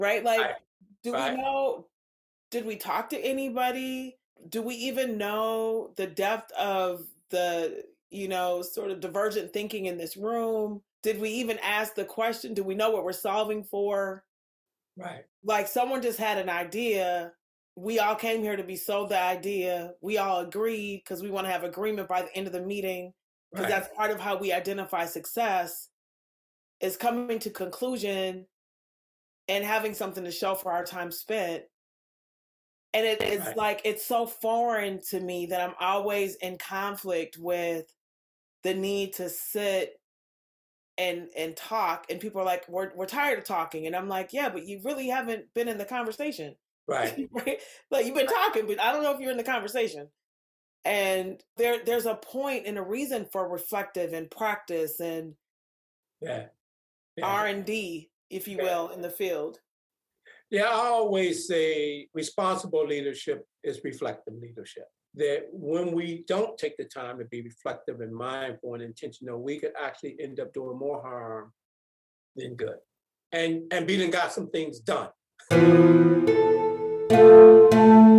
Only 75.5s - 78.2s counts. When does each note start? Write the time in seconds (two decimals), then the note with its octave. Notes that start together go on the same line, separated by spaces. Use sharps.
75.51 E3 F3 B3
76.27 A4
77.10 A3 F4
77.72 A3